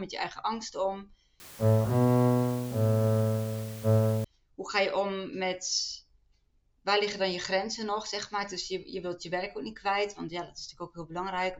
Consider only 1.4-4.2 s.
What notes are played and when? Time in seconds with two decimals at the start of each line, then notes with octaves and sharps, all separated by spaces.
1.60 A2
1.88 B2
2.73 A2
3.84 A2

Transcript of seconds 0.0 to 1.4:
Met je eigen angsten om?